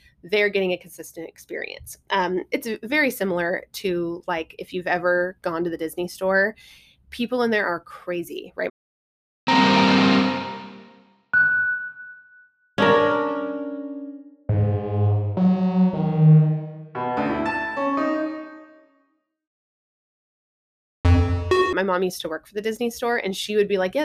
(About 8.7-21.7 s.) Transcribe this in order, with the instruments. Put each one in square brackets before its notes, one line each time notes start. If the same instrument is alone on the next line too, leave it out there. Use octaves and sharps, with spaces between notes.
[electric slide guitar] G3 A#3 C4 [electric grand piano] A#5
[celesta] F#6
[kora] C#4 D4 A#4
[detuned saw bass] G#2
F#3
D#3
[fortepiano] B2
D2
E4
A5
C#4
D#4
[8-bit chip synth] F2
F#4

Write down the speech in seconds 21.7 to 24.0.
My mom used to work for the Disney store and she would be like, yeah,